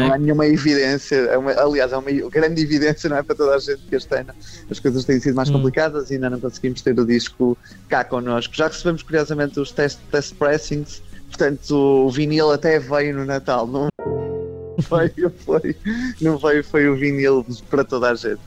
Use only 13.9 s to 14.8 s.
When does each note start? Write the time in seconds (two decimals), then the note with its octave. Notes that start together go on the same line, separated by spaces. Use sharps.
13.99 A#4
14.05 F2 C3 F3 A4